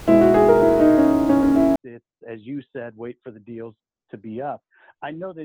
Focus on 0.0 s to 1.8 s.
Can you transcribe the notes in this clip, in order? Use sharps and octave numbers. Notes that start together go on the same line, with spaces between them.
B2 G#3 E4
F#4
G#4
A#4
E4
D#4
C#4
C#4
C#4
E4